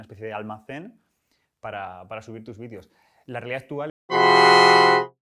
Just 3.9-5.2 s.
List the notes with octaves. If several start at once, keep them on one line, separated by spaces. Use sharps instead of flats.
C3 F3 F#4 G#4 B5 C6